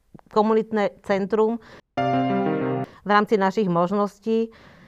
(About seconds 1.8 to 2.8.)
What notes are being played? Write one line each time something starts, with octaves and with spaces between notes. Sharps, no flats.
C3 D5 F5
C4
G3
D#3
C3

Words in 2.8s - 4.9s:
v rámci našich možností.